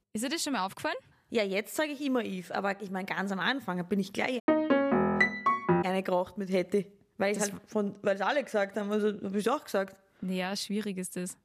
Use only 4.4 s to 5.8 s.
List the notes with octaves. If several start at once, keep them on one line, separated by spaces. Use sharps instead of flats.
D#4
C#4
E1
B6
C#6
F2